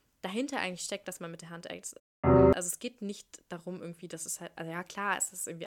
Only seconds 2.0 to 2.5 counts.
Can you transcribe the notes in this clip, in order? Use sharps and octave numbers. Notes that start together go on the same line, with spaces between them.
E2 C3 F#3